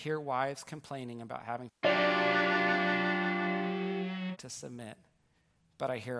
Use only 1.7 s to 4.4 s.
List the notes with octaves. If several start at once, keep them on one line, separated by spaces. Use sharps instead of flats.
F#3 D4 F4 G4 D5